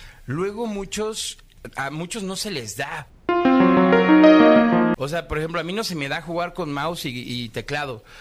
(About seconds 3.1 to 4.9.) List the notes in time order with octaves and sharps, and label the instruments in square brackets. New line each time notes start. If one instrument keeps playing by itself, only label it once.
[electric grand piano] F4
C4
F#3
F#3
A#4
D#4
D#5
A#3
A#3
F3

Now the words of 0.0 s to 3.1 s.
luego muchos a muchos no se les da.